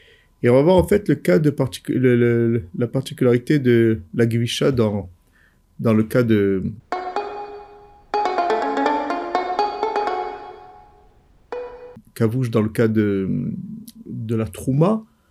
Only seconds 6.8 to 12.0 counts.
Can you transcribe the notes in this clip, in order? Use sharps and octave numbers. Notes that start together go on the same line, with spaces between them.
F#4
G#4
G#4
F#4
F4
A3
C#4
C#4
D4
F4
F#4
G#4
A4
G#4
F#4
B4